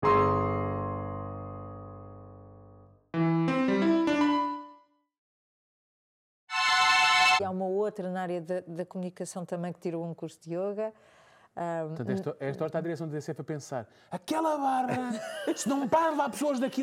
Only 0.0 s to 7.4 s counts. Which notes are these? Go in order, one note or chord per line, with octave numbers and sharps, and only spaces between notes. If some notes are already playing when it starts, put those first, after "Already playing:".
G1 G#4 A#5 C6 E6
E3
C4
G3
E4
D4
B5
F#5 A5 C6 E6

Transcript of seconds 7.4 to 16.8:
e há uma outra na área da, da comunicação também que tirou um curso de yoga. Um, Portanto, esta, esta hora está a direção do DCF a pensar aquela barra, se não para lá pessoas daqui.